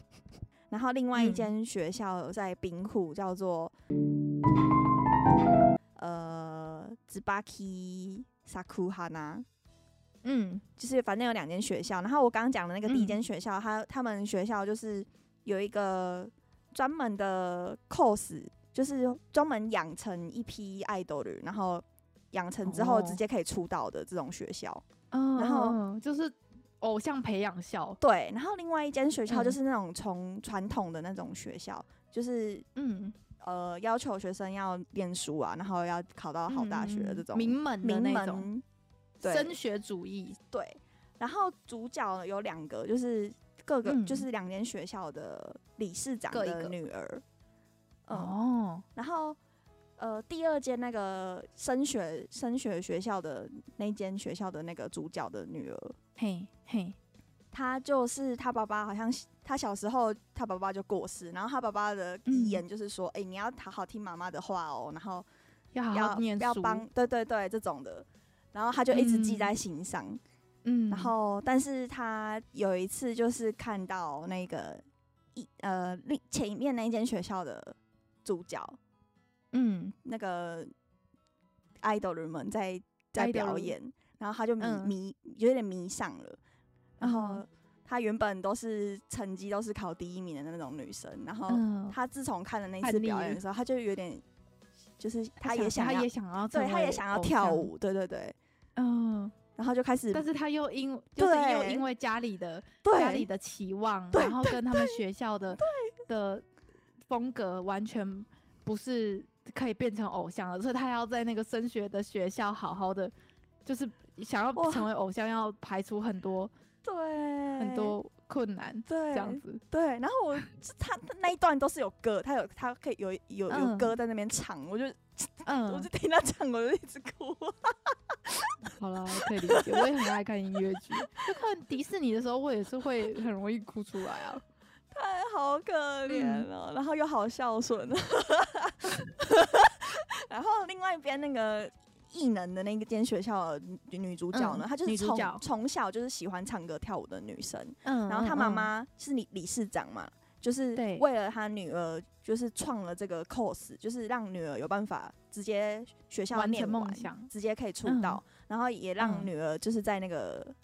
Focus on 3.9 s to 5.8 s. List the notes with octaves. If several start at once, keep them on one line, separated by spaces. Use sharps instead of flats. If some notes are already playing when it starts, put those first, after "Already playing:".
Already playing: D3 F#3 A3 D4
C3 D#3 G#3 C4 D#4 B5
C6
C6
C6
B5
A5
A#5
C#3 E3 G3 B3 G5
F5
E5
F5